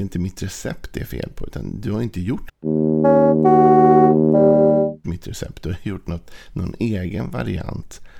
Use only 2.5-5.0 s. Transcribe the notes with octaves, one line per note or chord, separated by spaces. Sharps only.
D#2
C#4
F#4
G3